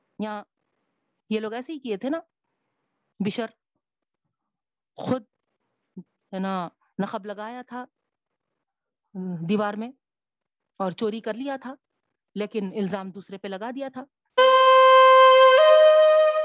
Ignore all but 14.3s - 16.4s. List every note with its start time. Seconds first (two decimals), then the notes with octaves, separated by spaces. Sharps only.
14.38 C5
15.58 D#5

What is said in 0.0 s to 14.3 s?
یہاں یہ لوگ ایسے ہی کیے تھے نا، بشر خود، ہے نا نقب لگایا تھا دیوار میں اور چوری کر لیا تھا، لیکن الزام دوسرے پہ لگا دیا تھا۔